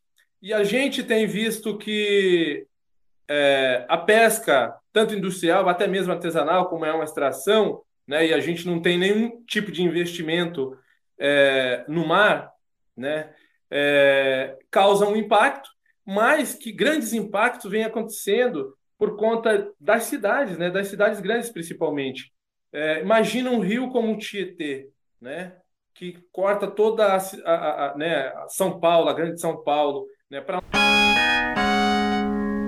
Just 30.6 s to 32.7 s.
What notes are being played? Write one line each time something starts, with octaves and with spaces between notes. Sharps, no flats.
G#3 C#4 G#5
B3 D#4
G#3 C#4 F#5